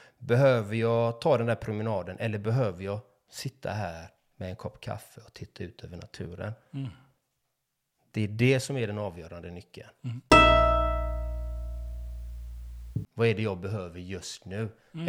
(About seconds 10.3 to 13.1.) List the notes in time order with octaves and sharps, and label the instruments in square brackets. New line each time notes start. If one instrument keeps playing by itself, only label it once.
[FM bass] A#1 [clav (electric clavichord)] D#4 [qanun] E5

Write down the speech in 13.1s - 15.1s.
Vad är det jag behöver just nu? Mm.